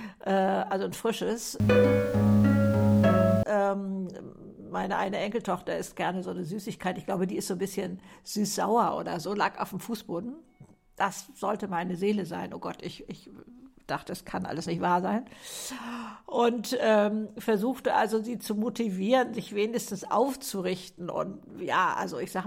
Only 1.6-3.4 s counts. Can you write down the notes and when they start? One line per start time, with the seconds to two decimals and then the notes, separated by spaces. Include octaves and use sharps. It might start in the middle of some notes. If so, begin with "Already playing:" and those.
Already playing: G#2
1.69 B4 D5
1.84 C#4
2.14 G#2
2.44 C#4
2.74 G#2
3.03 F#3 C#5 E5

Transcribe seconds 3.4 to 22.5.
Ähm, meine eine Enkeltochter isst gerne so eine Süßigkeit. Ich glaube, die ist so ein bisschen süß-sauer oder so, lag auf dem Fußboden. Das sollte meine Seele sein. Oh Gott, ich, ich dachte, es kann alles nicht wahr sein. Und ähm, versuchte also sie zu motivieren, sich wenigstens aufzurichten und ja, also ich sag